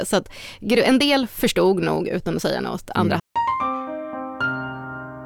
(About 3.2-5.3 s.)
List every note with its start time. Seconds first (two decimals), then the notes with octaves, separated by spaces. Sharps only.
3.36 A#5
3.47 C6
3.60 C4 D6
3.87 D#4
4.13 C4
4.40 C3 F6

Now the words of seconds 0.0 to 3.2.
Så att en del förstod nog utan att säga något, andra mm.